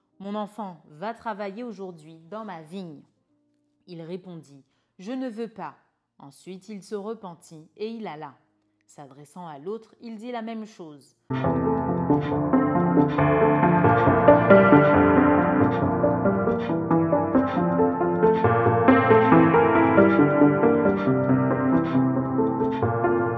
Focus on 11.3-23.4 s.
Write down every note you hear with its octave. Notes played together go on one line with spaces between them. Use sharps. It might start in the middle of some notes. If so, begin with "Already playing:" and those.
Already playing: C3 A3
E2
A3
F3
D3
D2
C4
F3
D3
D2
A3
F3
A#2
C2
D4
G3
D3
F2
C4
F3
A#2
C2
D4
G3
A#3
E3
E3
D4
C4
F3
A4
F4
A3
A#2
A#2
C4
A3
E3
A#4
E4
G3
D3
D3
A#3
G3
C3
C3
C4
E3
C3
C4
A3
A3
A#2
F4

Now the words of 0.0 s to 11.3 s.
Mon enfant, va travailler aujourd'hui dans ma vigne. Il répondit, Je ne veux pas. Ensuite il se repentit, et il alla. S'adressant à l'autre, il dit la même chose.